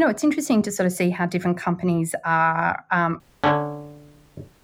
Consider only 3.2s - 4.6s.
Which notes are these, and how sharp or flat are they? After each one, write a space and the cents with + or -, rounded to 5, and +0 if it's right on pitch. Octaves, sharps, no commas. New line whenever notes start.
D3 +0 C#4 -5